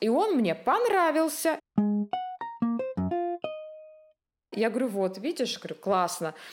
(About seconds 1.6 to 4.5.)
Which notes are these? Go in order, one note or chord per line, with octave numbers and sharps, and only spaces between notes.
G#3
F#5
A#5
A#3
C5
F#2
F4
D#5